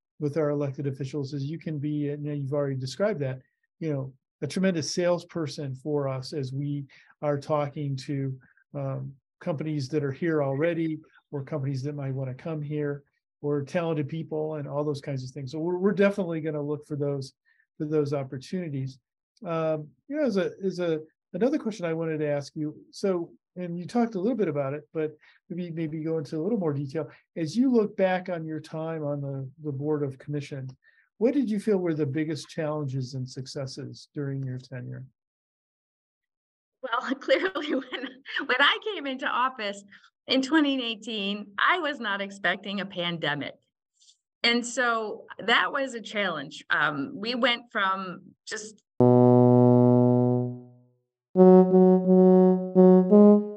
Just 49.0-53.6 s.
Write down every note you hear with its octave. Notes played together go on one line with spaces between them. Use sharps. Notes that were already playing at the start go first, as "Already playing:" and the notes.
Already playing: B2
F#3
F#3
F#3
F#3
G#3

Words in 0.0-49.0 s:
with our elected officials is you can be, and you've already described that, you know, a tremendous salesperson for us as we are talking to um, companies that are here already or companies that might want to come here or talented people and all those kinds of things. So we're, we're definitely going to look for those for those opportunities. Um, you know, as a, as a, another question I wanted to ask you, so, and you talked a little bit about it, but maybe, maybe go into a little more detail. As you look back on your time on the, the Board of Commission, what did you feel were the biggest challenges and successes during your tenure? Well, clearly, when, when I came into office in 2018, I was not expecting a pandemic. And so that was a challenge. Um, we went from just